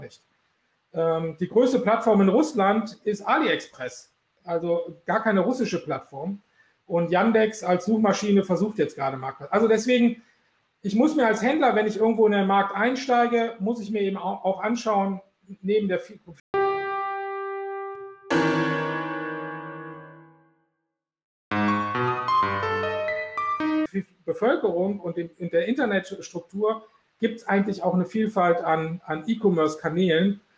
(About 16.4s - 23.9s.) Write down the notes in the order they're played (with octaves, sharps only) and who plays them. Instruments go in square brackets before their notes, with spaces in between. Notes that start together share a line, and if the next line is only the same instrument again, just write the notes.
[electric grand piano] G4
[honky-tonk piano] D#3 E3 C4 D4 A#4 C#5
[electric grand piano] G#2
C#6
B2
D#6
C6
G2
A4
D#5
B6
D6
D#4